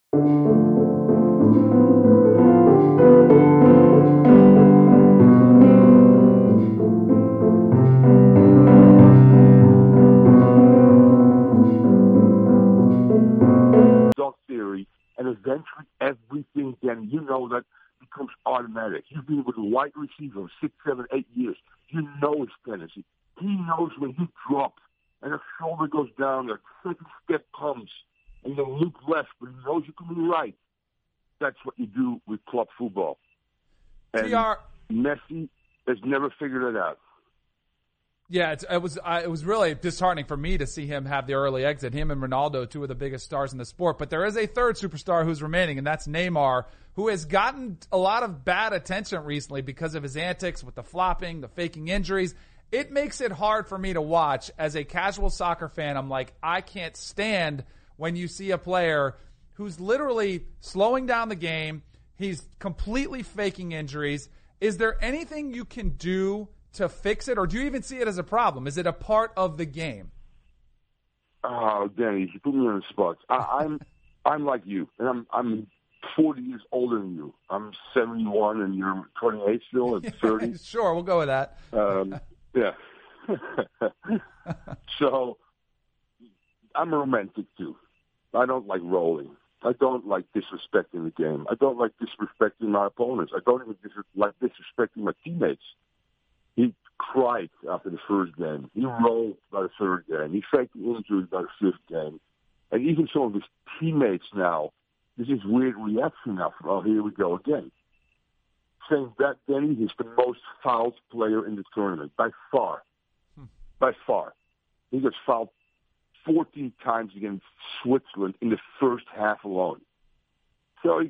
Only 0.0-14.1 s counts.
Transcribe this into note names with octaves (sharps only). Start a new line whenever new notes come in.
D3 D4
F3 A3
D3 C4
F3 A3 C4
A2 D4
C4
F3 B3
C4
A2 B4
A4
F3 B3
F4
D3 G4
F3 B3 B4
B4
D3 A4
F3 B3 C4
D3
G3 B3
D3
G3 B3
B2
C4
G3 B3
C4
B2 B3
G3 B3
A2
F3 A3
A2 C4
F3 A3
C3
G3 B3
C3 D4
C4
G3 B3
D4
C3
G3 B3
C3
G3 B3
B2 C4
B3
B3 C4
C4
B2 B3
C4
B3
B3
C4
A2 B3
G3 B3 C4
A2 C4
G3 B3
B2
A3
B2 C4
A3 B3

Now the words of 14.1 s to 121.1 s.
dog theory, and eventually everything then, you know that becomes automatic. You've been with a wide receiver six, seven, eight years. You know his tendency. He knows when he drops and his shoulder goes down, the second step comes, and you look left, but he knows you're coming right. That's what you do with club football. And TR. Messi has never figured it out. Yeah, it was it was really disheartening for me to see him have the early exit. Him and Ronaldo, two of the biggest stars in the sport. But there is a third superstar who's remaining, and that's Neymar, who has gotten a lot of bad attention recently because of his antics with the flopping, the faking injuries. It makes it hard for me to watch as a casual soccer fan. I'm like, I can't stand when you see a player who's literally slowing down the game. He's completely faking injuries. Is there anything you can do to fix it, or do you even see it as a problem? Is it a part of the game? Oh, Danny, you put me on the spot. I, I'm I'm like you, and I'm I'm 40 years older than you. I'm 71, and you're 28 still at 30. sure, we'll go with that. Um, yeah. so I'm a romantic too. I don't like rolling. I don't like disrespecting the game. I don't like disrespecting my opponents. I don't even dis- like disrespecting my teammates. He cried after the first game. He rolled by the third game. He faked injuries by the fifth game. And even some of his teammates now, this is weird reaction now from, oh, here we go again. Saying that Denny is the most fouled player in the tournament by far. Hmm. By far. He gets fouled 14 times against Switzerland in the first half alone. So you